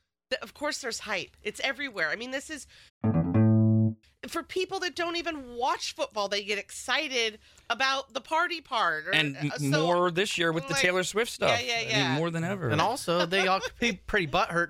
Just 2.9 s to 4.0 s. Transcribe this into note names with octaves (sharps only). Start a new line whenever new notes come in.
A2
E2
F2
A2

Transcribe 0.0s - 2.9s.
Of course, there's hype. It's everywhere. I mean, this is